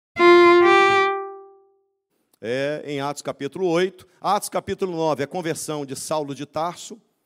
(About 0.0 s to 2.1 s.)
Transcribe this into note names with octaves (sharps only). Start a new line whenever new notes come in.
F4
G4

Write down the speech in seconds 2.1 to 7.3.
é, em Atos capítulo 8. Atos capítulo 9, a conversão de Saulo de Tarso.